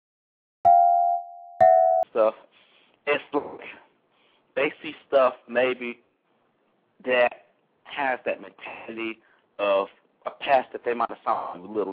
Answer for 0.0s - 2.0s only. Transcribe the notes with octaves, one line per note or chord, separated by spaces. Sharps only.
F5 G5
E5 F#5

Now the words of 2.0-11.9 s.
stuff. It's like they see stuff maybe that has that mentality of a past that they might have saw when little.